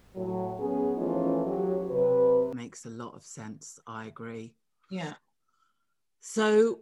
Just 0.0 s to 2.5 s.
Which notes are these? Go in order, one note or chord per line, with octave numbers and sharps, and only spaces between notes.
A2 F#3
B3 C#4 G#4
E3 F3 A3 C#4 D#4 F4
F#3 G4
C3 B4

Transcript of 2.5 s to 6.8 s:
makes a lot of sense. I agree. yeah. So,